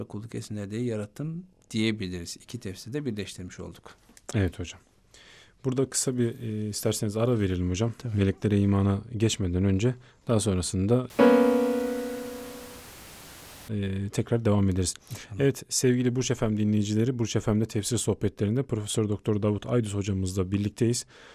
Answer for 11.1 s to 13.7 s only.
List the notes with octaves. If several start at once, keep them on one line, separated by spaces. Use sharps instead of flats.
A#3 B3 C#4